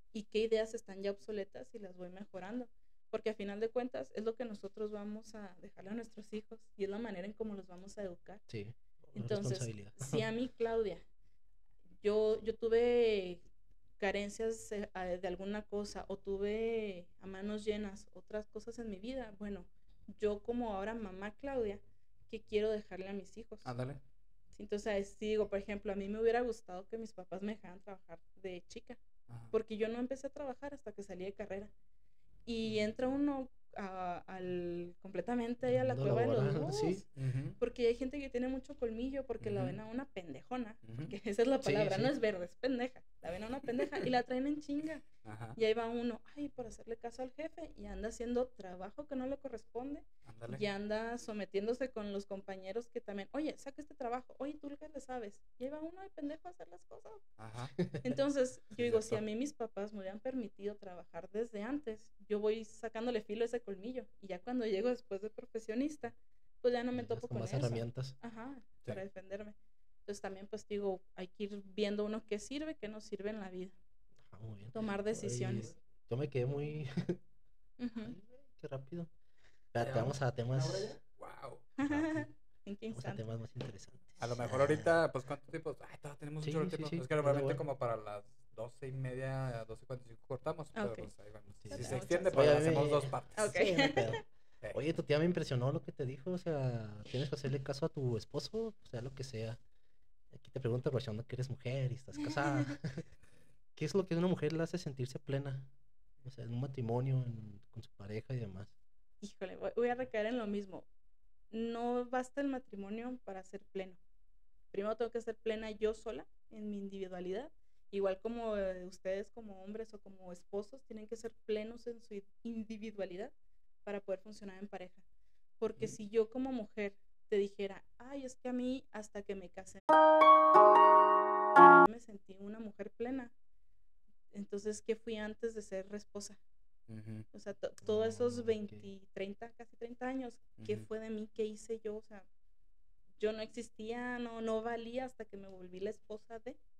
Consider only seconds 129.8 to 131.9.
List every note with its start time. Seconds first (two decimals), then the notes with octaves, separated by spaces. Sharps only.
129.89 D#4 G5
130.21 C#6
130.54 G#3 F#4
130.75 A#5
131.56 F3 C#4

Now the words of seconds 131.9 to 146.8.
me sentí una mujer plena, entonces, ¿qué fui antes de ser esposa? O sea, to- todos esos Ah, ok. 20, 30, casi 30 años, ¿qué fue de mí? ¿Qué hice yo? O sea, yo no existía, no, no valía hasta que me volví la esposa de.